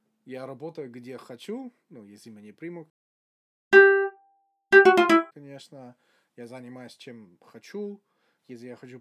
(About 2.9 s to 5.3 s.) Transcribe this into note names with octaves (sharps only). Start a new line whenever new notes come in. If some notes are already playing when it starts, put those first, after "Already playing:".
G4
G4
F#4
F4
E4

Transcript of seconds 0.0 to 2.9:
Я работаю где хочу, ну, если меня примут,